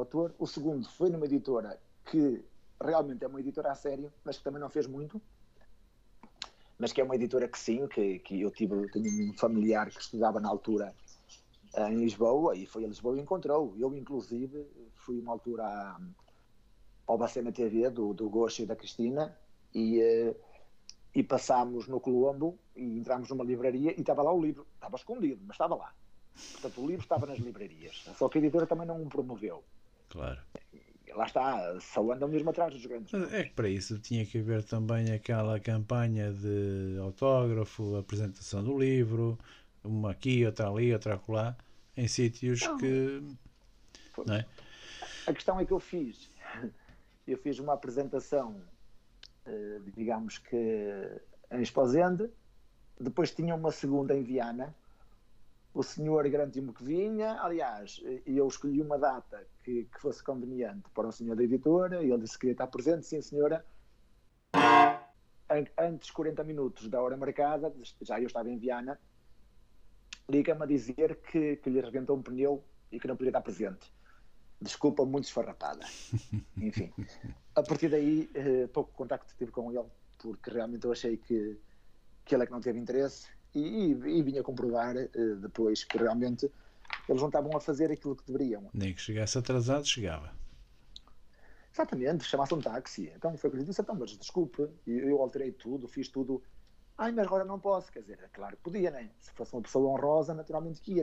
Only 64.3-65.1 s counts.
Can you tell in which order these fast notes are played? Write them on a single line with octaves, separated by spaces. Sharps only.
F#2 D3 A#2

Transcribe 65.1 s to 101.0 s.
antes 40 minutos da hora marcada, já eu estava em Viana, liga-me a dizer que, que lhe arrebentou um pneu e que não podia estar presente. Desculpa, muito esfarrapada. Enfim, a partir daí, eh, pouco contacto tive com ele, porque realmente eu achei que, que ele é que não teve interesse e, e, e vinha comprovar uh, depois que realmente eles não estavam a fazer aquilo que deveriam. Nem que chegasse atrasado, chegava. Exatamente, chamasse um táxi. Então foi o que eu disse, então, mas desculpe, eu, eu alterei tudo, fiz tudo. Ai, mas agora não posso. Quer dizer, é claro que podia, né? Se fosse uma pessoa honrosa, naturalmente que ia,